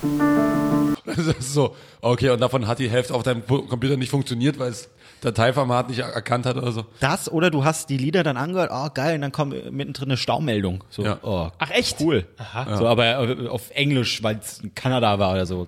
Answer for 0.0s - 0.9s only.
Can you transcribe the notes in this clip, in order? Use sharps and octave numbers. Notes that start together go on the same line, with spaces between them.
D3
D4
A3
D3
D3